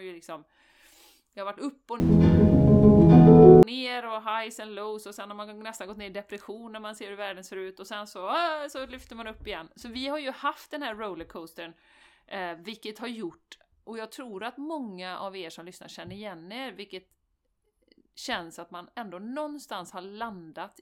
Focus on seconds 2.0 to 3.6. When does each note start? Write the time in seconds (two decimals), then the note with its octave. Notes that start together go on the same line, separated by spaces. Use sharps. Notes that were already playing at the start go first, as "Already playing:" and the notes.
Already playing: E2
2.08 G#3
2.23 F#2
2.38 G#3
2.52 C#3
2.67 G#3
2.83 G#3
2.97 E3
3.12 B3
3.27 A4
3.42 F#4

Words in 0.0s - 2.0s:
ju liksom det har varit upp och